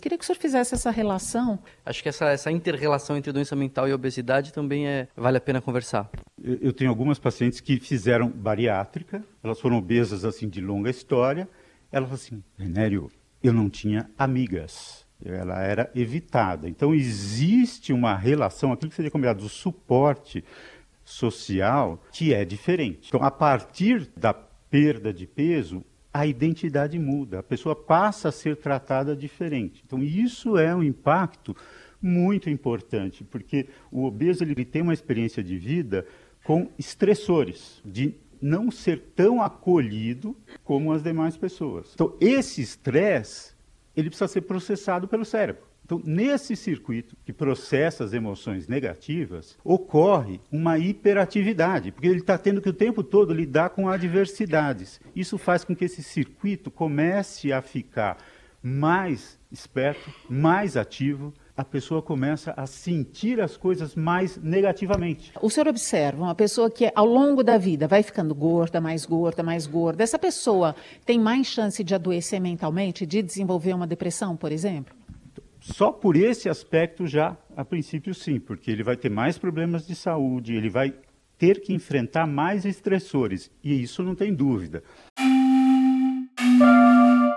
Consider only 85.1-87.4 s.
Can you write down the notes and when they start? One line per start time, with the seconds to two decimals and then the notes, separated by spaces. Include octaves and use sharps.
85.18 C4
86.38 B3
86.60 D5 F5